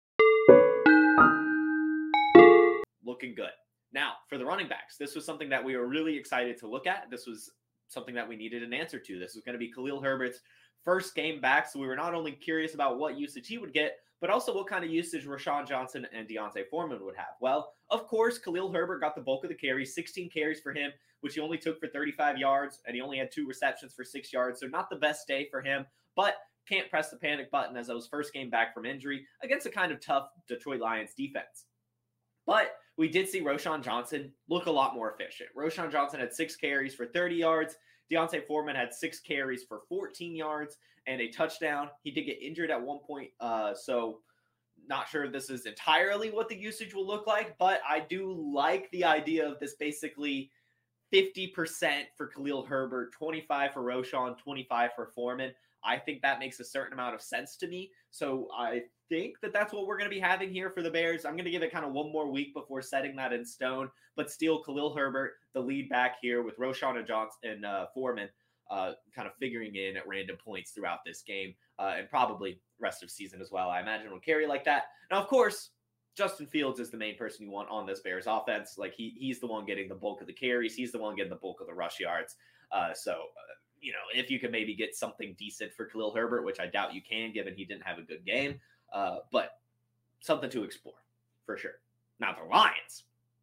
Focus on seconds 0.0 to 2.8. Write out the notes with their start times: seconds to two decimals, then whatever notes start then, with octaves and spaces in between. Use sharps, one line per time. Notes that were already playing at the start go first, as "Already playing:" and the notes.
0.19 A4
0.48 B4 C#5
0.86 D#4 G6
1.18 D#6 F6
2.14 G#5
2.35 F4 G#4 A4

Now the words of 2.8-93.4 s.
looking good. Now, for the running backs, this was something that we were really excited to look at. This was something that we needed an answer to. This was going to be Khalil Herbert's first game back. So we were not only curious about what usage he would get, but also what kind of usage Roschon Johnson and D'Onta Foreman would have. Well, of course, Khalil Herbert got the bulk of the carries, 16 carries for him, which he only took for 35 yards, and he only had two receptions for six yards. So not the best day for him, but can't press the panic button as those first game back from injury against a kind of tough Detroit Lions defense. But we did see Roschon Johnson look a lot more efficient. Roschon Johnson had six carries for 30 yards. D'Onta Foreman had six carries for 14 yards and a touchdown. He did get injured at one point, uh, so not sure this is entirely what the usage will look like, but I do like the idea of this basically 50% for Khalil Herbert, 25 for Roschon, 25 for Foreman. I think that makes a certain amount of sense to me. So I think that that's what we're going to be having here for the Bears. I'm going to give it kind of one more week before setting that in stone, but still Khalil Herbert, the lead back here with Roschon and Johnson and uh, Foreman, uh, kind of figuring in at random points throughout this game uh, and probably rest of season as well. I imagine will carry like that. Now, of course, Justin Fields is the main person you want on this Bears offense. Like he he's the one getting the bulk of the carries. He's the one getting the bulk of the rush yards. Uh, so uh, you know, if you can maybe get something decent for Khalil Herbert, which I doubt you can, given he didn't have a good game, uh, but something to explore for sure. Now the Lions,